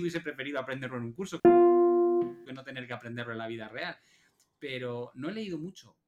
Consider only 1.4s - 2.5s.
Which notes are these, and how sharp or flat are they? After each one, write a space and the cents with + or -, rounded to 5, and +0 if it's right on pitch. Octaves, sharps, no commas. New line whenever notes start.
B3 +0 F4 +0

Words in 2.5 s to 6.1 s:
que no tener que aprenderlo en la vida real. Pero no he leído mucho